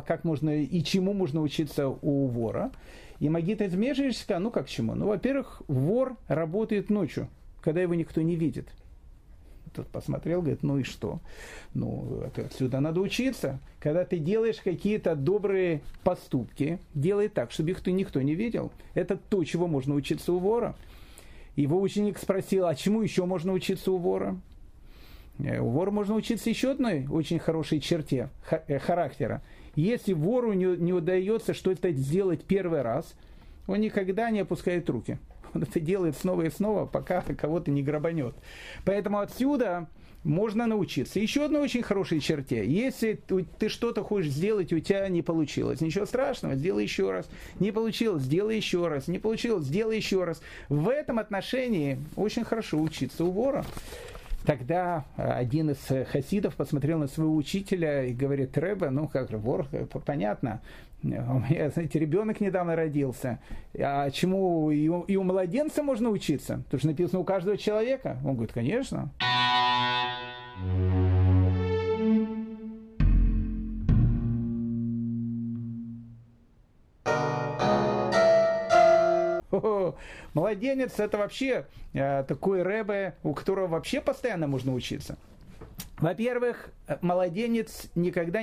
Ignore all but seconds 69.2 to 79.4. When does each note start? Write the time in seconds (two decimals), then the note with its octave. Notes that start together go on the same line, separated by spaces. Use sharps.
69.21 F#4 B4
70.54 F#2
71.40 A4
71.89 A3
73.00 F1
73.89 A#2
77.06 B2 D3 A#4
77.60 C#2 B2 F#3 G#3
78.12 A#4 D5 E5 F#5 A5 A#5
78.70 F3 F4 D5 E5 F5